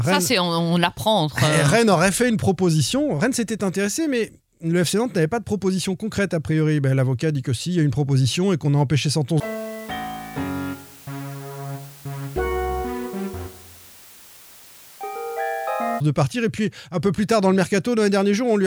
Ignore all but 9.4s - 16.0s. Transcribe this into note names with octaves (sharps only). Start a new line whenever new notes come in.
A3 E5
A1 F#5 A#6 G7
F#2 C#3
C#3
C#3
C2 F#4 A#4 F#5
B3
G3
F2
G#4 G5
A#4
E5 G5 G#6 A6
C5 D#5 G#5 D#6 E6
A#3 F5 A#6